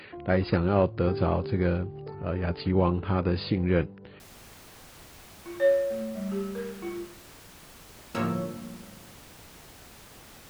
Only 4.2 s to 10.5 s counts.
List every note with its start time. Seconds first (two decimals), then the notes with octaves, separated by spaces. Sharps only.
5.46 F4
5.60 C#5
5.90 A3
6.15 G3
6.32 G4
6.55 A#4
6.82 F4
8.15 G1 A2 F3 A#3 C#5 E6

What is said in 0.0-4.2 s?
来想要得着这个呃亚吉王他的信任。